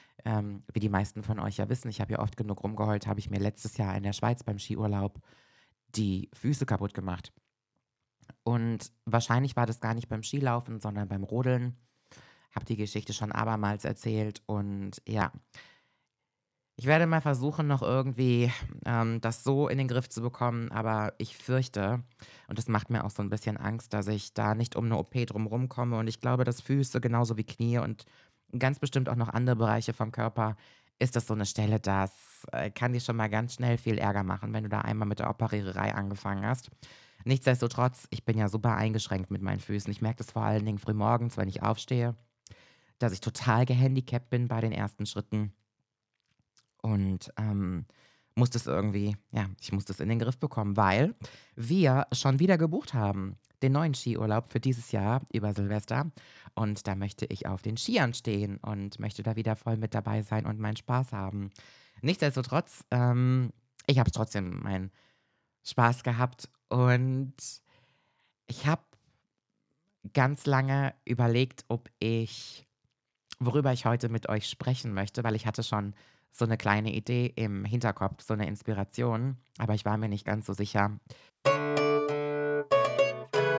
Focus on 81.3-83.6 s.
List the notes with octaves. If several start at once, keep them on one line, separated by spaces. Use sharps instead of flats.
D3 A3 C#5
D5
D3 A3
B2 A3 C#5
D5
C#5
C#3 E3 A3 B4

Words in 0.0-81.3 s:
ähm, wie die meisten von euch ja wissen, ich habe ja oft genug rumgeheult, habe ich mir letztes Jahr in der Schweiz beim Skiurlaub die Füße kaputt gemacht. Und wahrscheinlich war das gar nicht beim Skilaufen, sondern beim Rodeln. Habe die Geschichte schon abermals erzählt und ja, ich werde mal versuchen, noch irgendwie ähm, das so in den Griff zu bekommen, aber ich fürchte, und das macht mir auch so ein bisschen Angst, dass ich da nicht um eine OP drumherum komme. Und ich glaube, dass Füße genauso wie Knie und ganz bestimmt auch noch andere Bereiche vom Körper ist das so eine Stelle, das äh, kann dir schon mal ganz schnell viel Ärger machen, wenn du da einmal mit der Operiererei angefangen hast. Nichtsdestotrotz, ich bin ja super eingeschränkt mit meinen Füßen. Ich merke das vor allen Dingen frühmorgens, wenn ich aufstehe, dass ich total gehandicapt bin bei den ersten Schritten. Und ähm, muss das irgendwie, ja, ich muss das in den Griff bekommen, weil wir schon wieder gebucht haben, den neuen Skiurlaub für dieses Jahr über Silvester. Und da möchte ich auf den Skiern stehen und möchte da wieder voll mit dabei sein und meinen Spaß haben. Nichtsdestotrotz, ähm, ich habe trotzdem meinen Spaß gehabt und ich habe ganz lange überlegt, ob ich, worüber ich heute mit euch sprechen möchte, weil ich hatte schon so eine kleine Idee im Hinterkopf, so eine Inspiration. Aber ich war mir nicht ganz so sicher,